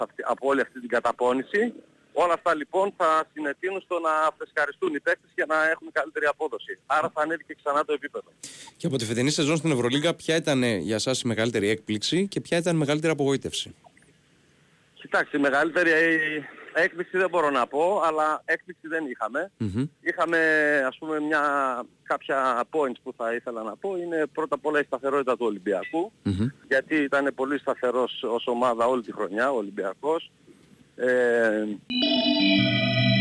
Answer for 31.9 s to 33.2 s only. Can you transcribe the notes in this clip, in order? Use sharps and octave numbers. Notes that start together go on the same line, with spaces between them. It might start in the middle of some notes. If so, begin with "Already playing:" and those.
Already playing: B3
D4 E5
B3
G3
B2
B3
G3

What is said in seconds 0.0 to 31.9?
αυτή, από όλη αυτή την καταπώνηση. Όλα αυτά λοιπόν θα συνετείνουν στο να φρεσκαριστούν οι παίκτες για να έχουν καλύτερη απόδοση. Άρα θα ανέβει και ξανά το επίπεδο. Και από τη φετινή σεζόν στην Ευρωλίγα, ποια ήταν ε, για εσά η μεγαλύτερη έκπληξη και ποια ήταν η μεγαλύτερη απογοήτευση; Κοιτάξτε, η μεγαλύτερη ε, έκπληξη δεν μπορώ να πω, αλλά έκπληξη δεν είχαμε. Μμμ. Είχαμε ας πούμε μια, κάποια points που θα ήθελα να πω. Είναι πρώτα απ' όλα η σταθερότητα του Ολυμπιακού, Μμμ. γιατί ήταν πολύ σταθερός ως ομάδα όλη τη χρονιά ο Ολυμπιακός. Ε,